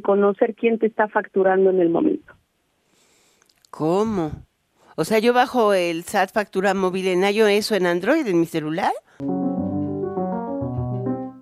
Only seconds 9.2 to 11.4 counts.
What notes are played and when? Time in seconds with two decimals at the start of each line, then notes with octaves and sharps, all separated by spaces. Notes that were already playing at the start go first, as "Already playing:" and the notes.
Already playing: C#3
9.28 F#3
9.42 C4
9.57 G2
9.72 D3
9.87 G3
10.03 F#4
10.17 F#3
10.32 A#3
10.47 C#4
10.61 B2
10.77 B2
10.91 G3
11.06 C4